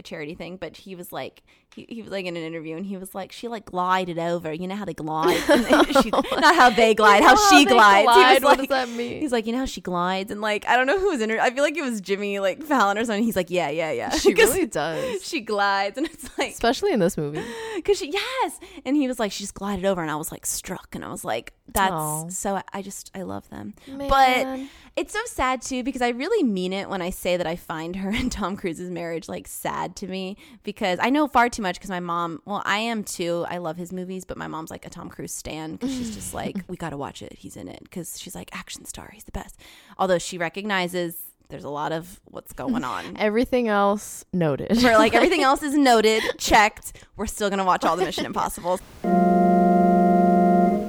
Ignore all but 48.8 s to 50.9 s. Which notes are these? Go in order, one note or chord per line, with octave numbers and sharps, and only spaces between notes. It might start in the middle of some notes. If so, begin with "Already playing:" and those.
F#3 G#3 A#3 F4 D#5 F5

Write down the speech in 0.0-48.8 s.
charity thing. But he was like, he, he was like in an interview, and he was like, she like glided over. You know how they glide? She, not how they glide, how, know she glides. He was glide? what like- does that mean? He's like, you know how she glides, and like I don't know who was in her. I feel like it was Jimmy like Fallon or something. He's like, yeah, yeah, yeah. she 'Cause really does, she glides, and it's like especially in this movie. because she yes, and he was like, she just glided over, and I was like struck, and I was like, that's Aw. so. I- I just I love them, but it's so sad too because I really mean it when I say that I find her and Tom Cruise's marriage like sad to me because I know far too much because my mom. Well, I am too. I love his movies, but my mom's like a Tom Cruise stan because she's just like, we got to watch it. He's in it because she's like action star. He's the best. Although she recognizes there's a lot of what's going on. everything else noted. Where like everything else is noted, checked. We're still gonna watch all the Mission Impossibles.